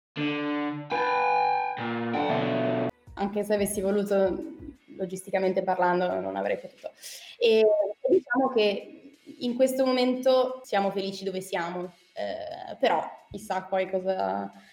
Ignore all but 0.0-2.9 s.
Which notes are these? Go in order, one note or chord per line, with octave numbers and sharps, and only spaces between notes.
D3
B4 G5 G#5
A#2
D3 F#3 F5 G5
B2 D3 E5 C#6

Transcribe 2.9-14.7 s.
anche se avessi voluto logisticamente parlando non avrei potuto. E diciamo che in questo momento siamo felici dove siamo, eh, però chissà poi cosa,